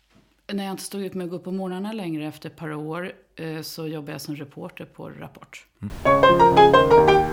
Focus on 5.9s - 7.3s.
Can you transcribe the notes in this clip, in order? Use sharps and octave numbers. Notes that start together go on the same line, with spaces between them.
C#2 C#5 C#6
C5 C6
F3
A#4 A#5
C#2
G#4 G#5
D#3 C5 C6
A#4 A#5
D#2
G4 G5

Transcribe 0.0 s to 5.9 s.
när jag inte stod ut med att gå upp på morgnarna längre efter ett par år, eh, så jobbade jag som reporter på Rapport.